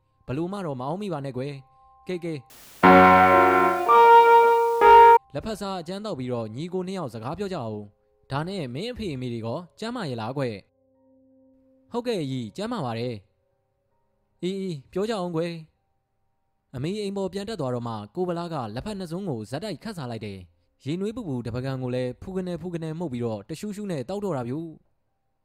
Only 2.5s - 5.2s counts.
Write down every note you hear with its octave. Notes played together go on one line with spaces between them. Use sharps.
F#2 C#4 F#5
F4
A#4 D6
G#4 A#4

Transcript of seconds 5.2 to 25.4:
လက်ဖက်စားအကျန်းတော့ပြီးတော့ညီကိုနှစ်ယောက်စကားပြောကြအောင်။ဒါနဲ့မင်းအဖေအမေတွေကကျမ်းမာရလားကွယ်။ဟုတ်ကဲ့ကြီးကျမ်းမာပါတယ်။အေးအေးပြောကြအောင်ကွယ်။အမေအိမ်ပေါ်ပြန်တက်သွားတော့မှကိုဗလာကလက်ဖက်နှစ်စုံကိုဇက်တိုက်ခတ်စားလိုက်တယ်။ရေနွေးပူပူတပကံကိုလည်းဖူကနေဖူကနေမှုတ်ပြီးတော့တရှူးရှူးနဲ့တောက်တော့တာဗျို့